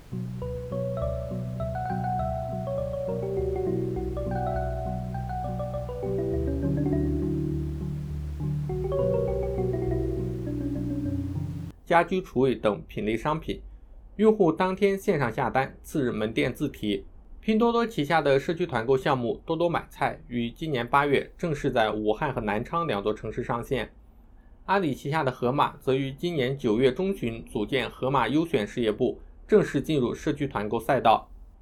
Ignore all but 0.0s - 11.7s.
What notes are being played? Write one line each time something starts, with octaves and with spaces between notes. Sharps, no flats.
B2 F#3
C#2 B4
B2 F#3 C#5
E5
C#2 D5
B2 F#3
C#2 E5
F#5
F#5
B2 F#3 G5
F#5
C#2 E5
B2 F#3
C#5
C#2 D5
C#5
B2 F#3 A#4
G4
C#2 F#4
F#4
B2 F#3 E4
B1 F#4
D5
B2 F#3 G5
F#5
E5
B1 F#5
B2 F#3
B1 G5
F#5
B2 F#3 D5
D5
B1 D5
B4
B2 F#3 G4
E4
D2 E4
C#4
D3 F#3 C#4
D4
F#4
D2 E4
D3 F#3
D2
D3 F#3
D2
D3 F#3
B1 F#4
G4
C#5
B2 F#3 B4
A#4
B1 G4
G4
B2 F#3 F#4
E4
F#4
B1 E4
B2 F#3
B1 D4
C#4
B2 F#3 D4
C#4
F#2 C#4
C#3 E3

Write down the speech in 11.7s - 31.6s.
家居厨卫等品类商品，用户当天线上下单，次日门店自提。拼多多旗下的社区团购项目多多买菜于今年八月正式在武汉和南昌两座城市上线。阿里旗下的盒马则于今年九月中旬组建盒马优选事业部，正式进入社区团购赛道。